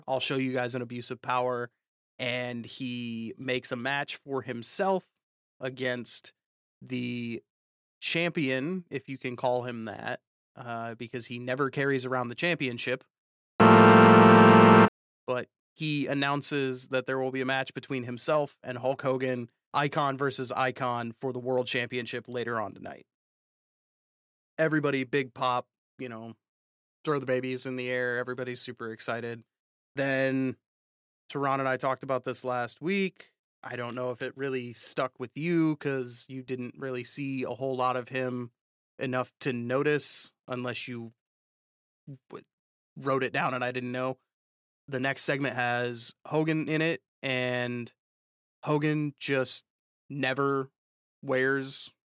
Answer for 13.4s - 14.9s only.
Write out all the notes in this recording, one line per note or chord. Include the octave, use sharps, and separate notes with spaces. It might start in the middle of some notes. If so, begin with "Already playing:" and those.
A2 F3 G3 A3 A#3